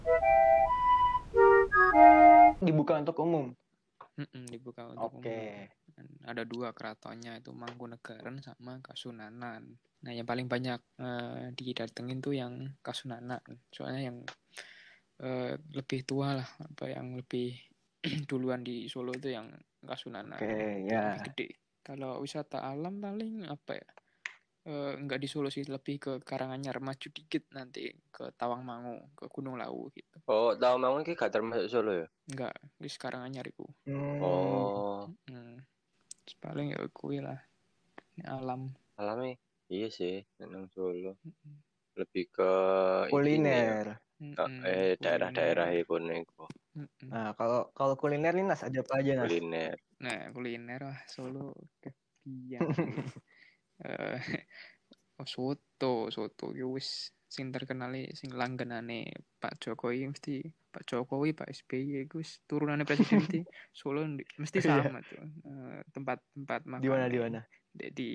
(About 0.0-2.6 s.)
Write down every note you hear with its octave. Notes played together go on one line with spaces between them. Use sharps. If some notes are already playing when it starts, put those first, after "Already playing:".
B4 E5
E5 G5
B5
G4 A#4
F#4 D#6 G#6
D#4 F5 G#5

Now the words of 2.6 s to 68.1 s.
dibuka untuk umum. Mm-mm, dibuka untuk Oke. umum. Ada dua keratonnya itu Mangkunegaran sama Kasunanan nah yang paling banyak eh, didatengin tuh yang Kasunanan soalnya yang eh, lebih tua lah apa yang lebih duluan di Solo itu yang Kasunanan Oke, ya. lebih gede. Kalau wisata alam paling apa ya? Eh, nggak di Solo sih, lebih ke Karanganyar, maju dikit nanti ke Tawangmangu, ke Gunung Lawu gitu. Oh, mangun ki gak termasuk Solo ya? Enggak, di Karanganyar itu. Hmm. Oh, Hmm. Paling ya kuwi lah. Ini alam. alami. Iya sih, nang Solo. Lebih ke ini ya. Kuliner. Mm-mm, Eh, daerah-daerah kuliner. itu nih kok. Nah, kalau kalau kuliner nih, Nas, ada apa aja, Nas? Kuliner. Nah, kuliner lah Solo kebian. Eh, oh, soto, soto ki wis sing terkenal sing langganane Pak Jokowi mesti Pak Jokowi, Pak SBY iku wis turunane presiden mesti Solo mesti sama tuh. Eh, tempat-tempat makan. Di mana di mana? Di, di